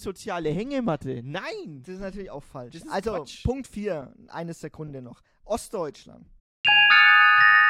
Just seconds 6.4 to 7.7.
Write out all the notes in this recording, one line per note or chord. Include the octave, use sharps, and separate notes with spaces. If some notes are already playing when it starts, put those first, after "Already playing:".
G#5 G#6 D#7 F7
D#6 F6 F#6 A6 C#7
A6 A#6